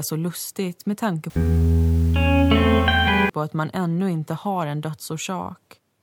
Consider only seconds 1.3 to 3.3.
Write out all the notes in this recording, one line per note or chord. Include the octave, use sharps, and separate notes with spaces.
E2
C#4
A3 C4
G5
G3 G#4 B4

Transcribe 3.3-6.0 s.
på att man ännu inte har en dödsorsak.